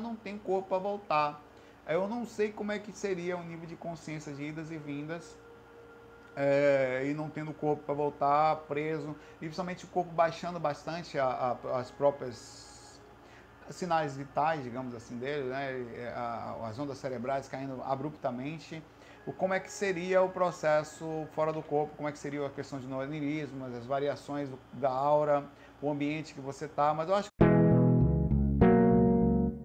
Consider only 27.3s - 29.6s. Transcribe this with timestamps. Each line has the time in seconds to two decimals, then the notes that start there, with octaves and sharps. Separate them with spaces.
27.41 B2 E3 G#3
27.71 B2
28.01 C#2
28.31 C#2
28.61 B2 F#3 A#3
28.91 C#2
29.22 C#2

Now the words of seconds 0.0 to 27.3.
não tenho corpo para voltar. Eu não sei como é que seria o nível de consciência de idas e vindas é, e não tendo corpo para voltar, preso, e principalmente o corpo baixando bastante a, a, as próprias sinais vitais, digamos assim, dele, né? A, as ondas cerebrais caindo abruptamente. O, como é que seria o processo fora do corpo, como é que seria a questão de neuroanirismos, as variações da aura, o ambiente que você está, mas eu acho